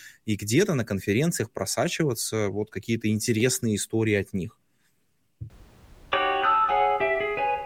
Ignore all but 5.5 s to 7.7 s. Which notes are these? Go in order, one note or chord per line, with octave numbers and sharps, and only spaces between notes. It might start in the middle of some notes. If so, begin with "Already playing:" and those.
D#4 F#4 G4 C#5 D6
A5 D#6 E6 F#6 G6
G#4 C#5 F#5 G#5
G4 E5
G#4
B4 C#5 G#5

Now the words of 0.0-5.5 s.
и где-то на конференциях просачиваться вот какие-то интересные истории от них.